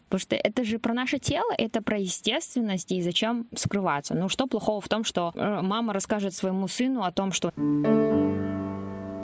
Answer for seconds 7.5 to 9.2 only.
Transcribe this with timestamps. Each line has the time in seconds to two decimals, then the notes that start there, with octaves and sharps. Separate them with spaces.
7.57 D3
7.84 A3
8.11 G2